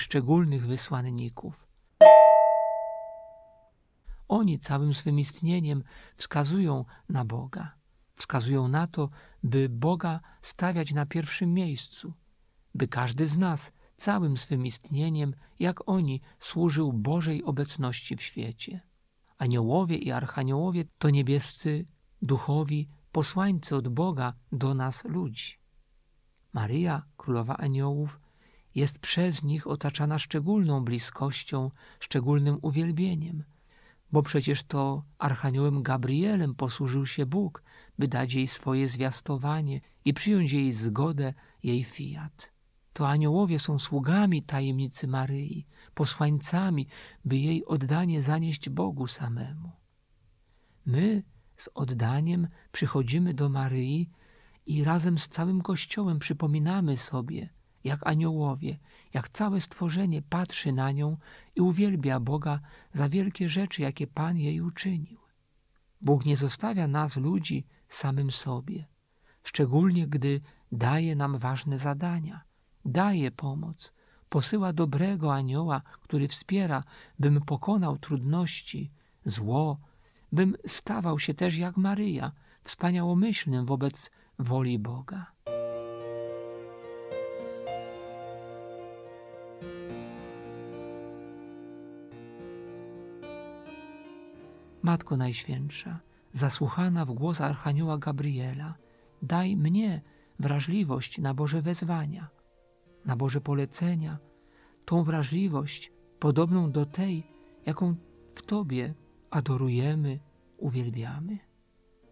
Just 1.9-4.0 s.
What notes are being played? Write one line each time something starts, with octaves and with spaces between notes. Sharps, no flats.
D#5 E5 A5